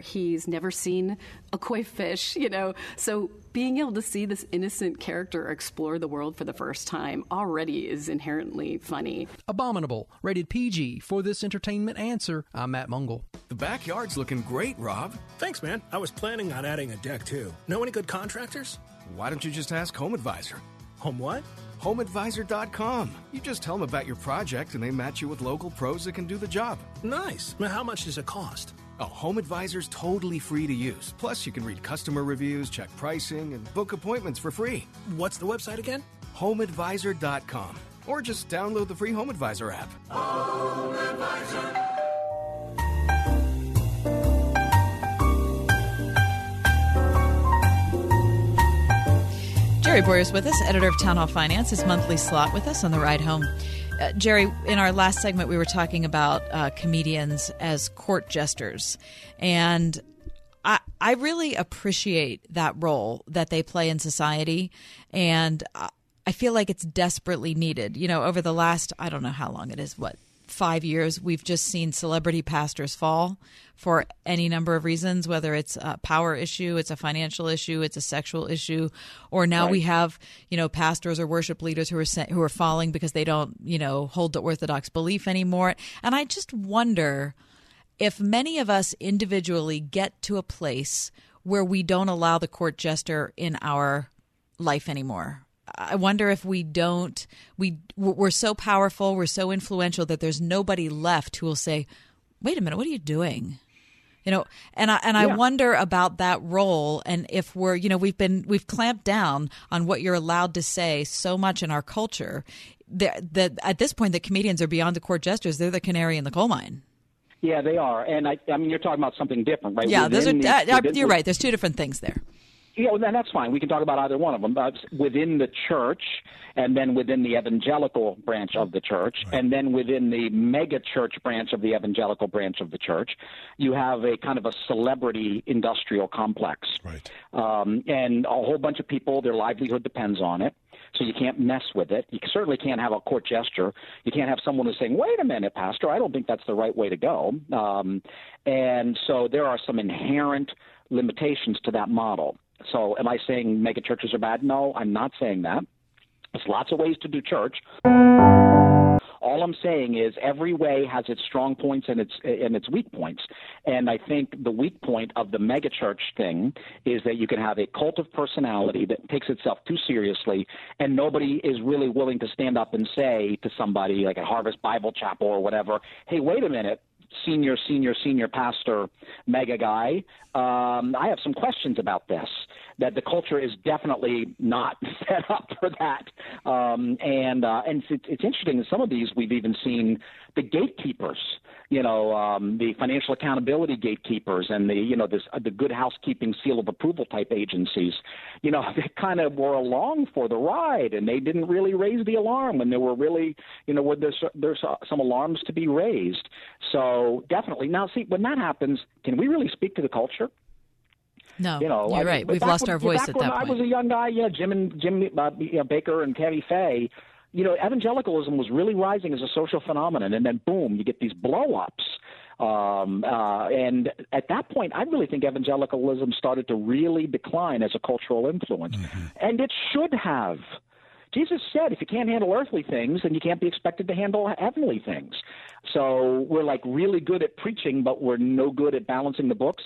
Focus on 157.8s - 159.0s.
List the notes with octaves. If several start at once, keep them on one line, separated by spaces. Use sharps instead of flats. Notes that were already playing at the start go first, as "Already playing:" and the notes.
B3
G2
D3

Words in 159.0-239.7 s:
All I'm saying is every way has its strong points and its and its weak points. And I think the weak point of the megachurch thing is that you can have a cult of personality that takes itself too seriously, and nobody is really willing to stand up and say to somebody like at Harvest Bible Chapel or whatever, "Hey, wait a minute, senior, senior, senior pastor, mega guy. Um, I have some questions about this. That the culture is definitely not set up for that. Um, and uh, and it's, it's interesting. In some of these, we've even seen the gatekeepers you know, um, the financial accountability gatekeepers and the, you know, this, uh, the good housekeeping seal of approval type agencies, you know, they kind of were along for the ride and they didn't really raise the alarm when there were really, you know, when there's, there's uh, some alarms to be raised. So definitely. Now, see, when that happens, can we really speak to the culture? No, you know, you're I, right. We've lost when, our voice at that point. I was a young guy, yeah, Jim and Jim uh, you know, Bakker and Tammy Faye you know, evangelicalism was really rising as a social phenomenon, and then boom, you get these blow-ups. Um, uh, and at that point, I really think evangelicalism started to really decline as a cultural influence, mm-hmm. and it should have. Jesus said, if you can't handle earthly things, then you can't be expected to handle heavenly things. So we're like really good at preaching, but we're no good at balancing the books,